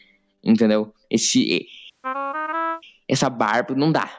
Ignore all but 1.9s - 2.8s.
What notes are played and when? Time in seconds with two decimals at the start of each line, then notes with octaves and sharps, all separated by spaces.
2.05 C4
2.15 C#4
2.33 D#4
2.48 D#4
2.53 E4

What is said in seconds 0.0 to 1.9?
Entendeu? Esse,